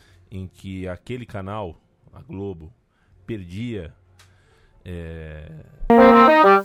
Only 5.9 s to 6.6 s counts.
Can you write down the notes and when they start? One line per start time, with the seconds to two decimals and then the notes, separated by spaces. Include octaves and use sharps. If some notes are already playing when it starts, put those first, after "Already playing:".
Already playing: A#3
5.98 C4
6.12 C4
6.28 D#4
6.44 G3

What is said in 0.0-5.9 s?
em que aquele canal, a Globo, perdia é,